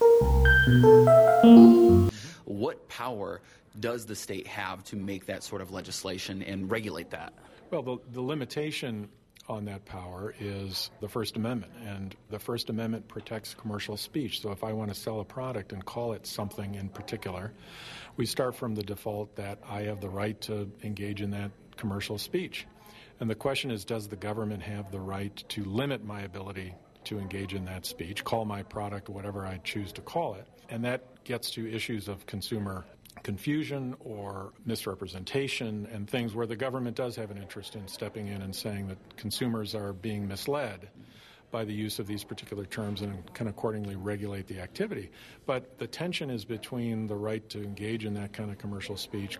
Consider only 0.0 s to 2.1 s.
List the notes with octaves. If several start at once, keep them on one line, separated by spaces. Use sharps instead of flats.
A#4
C2
G6
B2
A4
E5
F5
A#3
F4
F#2